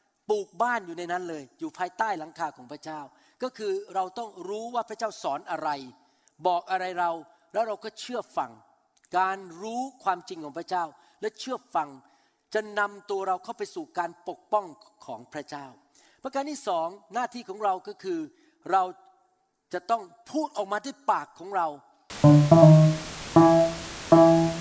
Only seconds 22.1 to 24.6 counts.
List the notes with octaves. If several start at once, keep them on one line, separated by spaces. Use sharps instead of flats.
D3
E3
D#3
E3
E3